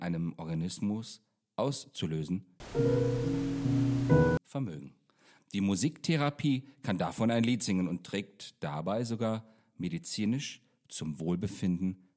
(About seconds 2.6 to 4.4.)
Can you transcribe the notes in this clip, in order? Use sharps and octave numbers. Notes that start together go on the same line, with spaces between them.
C#2 B2 A#4
B4
A#4
C#2 C#3 E3
C#2 B2
E2 D#3 B4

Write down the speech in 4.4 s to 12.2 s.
vermögen. Die Musiktherapie kann davon ein Lied singen und trägt dabei sogar medizinisch zum Wohlbefinden